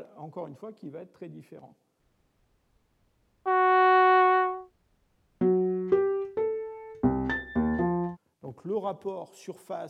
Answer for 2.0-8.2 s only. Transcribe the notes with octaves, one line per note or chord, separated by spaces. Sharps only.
F#4
F#3
G4
A4
C2
A6
D#2
F3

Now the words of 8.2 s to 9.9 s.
Donc le rapport